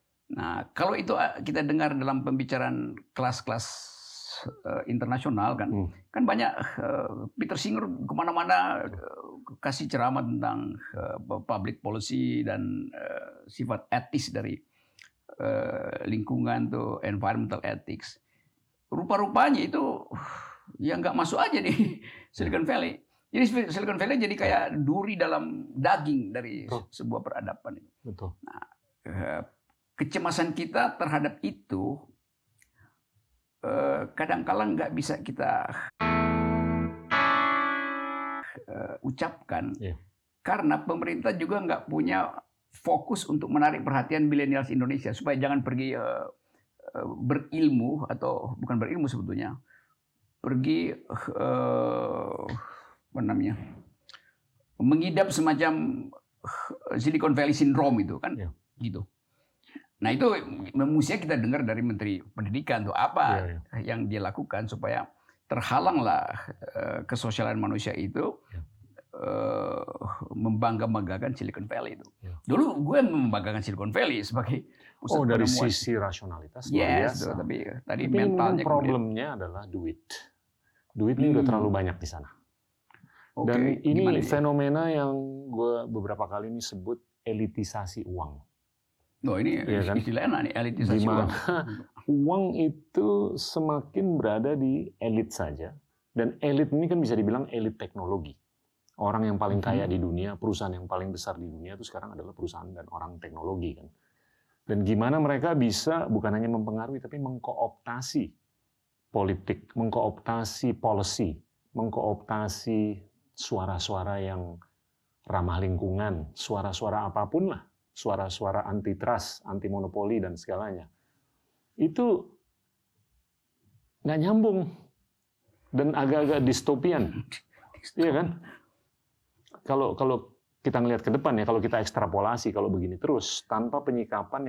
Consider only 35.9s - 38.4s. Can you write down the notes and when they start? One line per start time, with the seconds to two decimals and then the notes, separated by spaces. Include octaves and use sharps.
36.01 E2 A3
37.11 C#4 D4 E4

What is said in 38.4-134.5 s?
eh, ucapkan Iya. karena pemerintah juga nggak punya fokus untuk menarik perhatian milenials Indonesia supaya jangan pergi berilmu atau bukan berilmu sebetulnya pergi eh, apa namanya mengidap semacam eh, Silicon Valley Syndrome itu kan Iya. gitu. Nah itu mestinya kita dengar dari Menteri Pendidikan tuh apa Iya, yang dia lakukan supaya terhalanglah eh, kesosialan manusia itu Iya. eh, membangga-banggakan Silicon Valley itu. Iya. Dulu gue membanggakan Silicon Valley sebagai pusat Oh dari penemuan. sisi rasionalitas yes, biasa. tuh, tapi tadi Tapi mentalnya memang kemudian- problemnya adalah duit. Duit ini udah Hmm. terlalu banyak di sana. Dan ini fenomena yang gue beberapa kali ini sebut elitisasi uang. Oh ini Iya kan? istilahnya nih elitisasi Di mana uang. uang itu semakin berada di elit saja. Dan elit ini kan bisa dibilang elit teknologi. Orang yang paling kaya Hmm. di dunia, perusahaan yang paling besar di dunia itu sekarang adalah perusahaan dan orang teknologi kan. Dan gimana mereka bisa bukan hanya mempengaruhi tapi mengkooptasi politik, mengkooptasi policy, mengkooptasi suara-suara yang ramah lingkungan, suara-suara apa pun lah, suara-suara antitrust, anti monopoli dan segalanya. Itu nggak nyambung dan agak-agak distopian, iya kan? Kalau kalau kita ngelihat ke depan ya, kalau kita ekstrapolasi kalau begini terus tanpa penyikapan